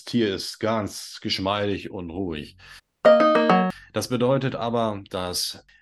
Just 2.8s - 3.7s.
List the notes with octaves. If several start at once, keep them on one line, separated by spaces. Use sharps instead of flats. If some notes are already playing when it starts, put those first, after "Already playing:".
A#3 D#5
D#4
A#3
F#3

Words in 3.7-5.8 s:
Das bedeutet aber, dass